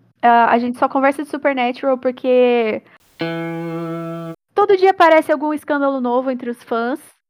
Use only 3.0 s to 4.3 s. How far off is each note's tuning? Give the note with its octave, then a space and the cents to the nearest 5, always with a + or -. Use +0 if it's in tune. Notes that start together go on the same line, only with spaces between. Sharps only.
E3 +15